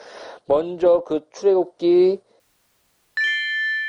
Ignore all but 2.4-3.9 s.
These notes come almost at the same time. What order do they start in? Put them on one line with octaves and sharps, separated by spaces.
A6 D7 G7 C7